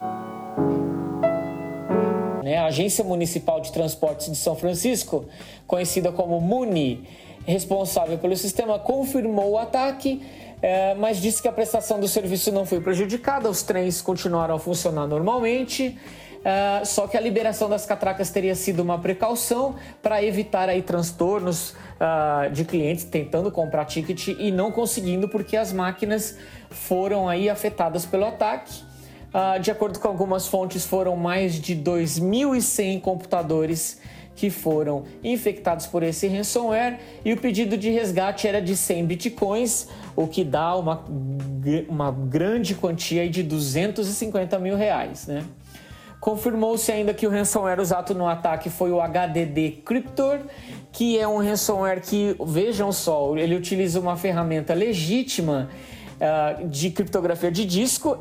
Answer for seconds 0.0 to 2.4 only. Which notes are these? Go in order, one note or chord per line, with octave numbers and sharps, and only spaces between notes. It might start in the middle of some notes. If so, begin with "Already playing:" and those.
Already playing: A2 F#3 F#5
F#2 C#3 E3 G#3
E5
G#2 F#3 A3